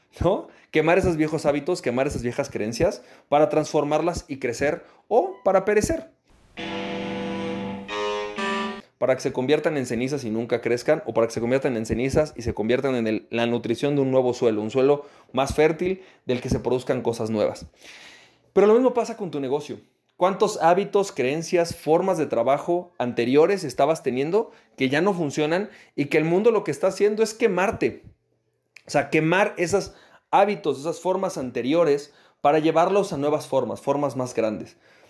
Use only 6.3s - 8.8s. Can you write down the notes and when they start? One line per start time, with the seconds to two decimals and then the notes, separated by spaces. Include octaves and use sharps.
6.58 G2 B2 E3
7.90 G#2 D#5 G#5
8.38 G3 A3 F#4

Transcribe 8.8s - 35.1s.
para que se conviertan en cenizas y nunca crezcan, o para que se conviertan en cenizas y se conviertan en la nutrición de un nuevo suelo, un suelo más fértil del que se produzcan cosas nuevas. Pero lo mismo pasa con tu negocio. ¿Cuántos hábitos, creencias, formas de trabajo anteriores estabas teniendo que ya no funcionan y que el mundo lo que está haciendo es quemarte? O sea, quemar esos hábitos, esas formas anteriores para llevarlos a nuevas formas, formas más grandes.